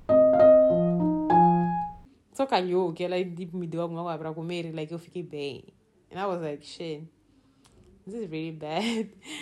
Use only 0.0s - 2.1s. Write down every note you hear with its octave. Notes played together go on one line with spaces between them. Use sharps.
C3 D#5
F5
C4 D#5
F3
D#4
F3 G#5